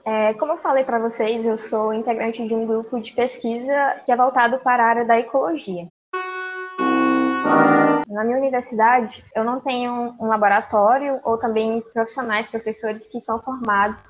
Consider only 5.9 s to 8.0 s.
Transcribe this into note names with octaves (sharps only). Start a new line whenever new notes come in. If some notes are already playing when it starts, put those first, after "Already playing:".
F#4
C2 F#4
A1 D#3 B3 D4 A#4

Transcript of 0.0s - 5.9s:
É, como eu falei para vocês, eu sou integrante de um grupo de pesquisa que é voltado para a área da ecologia.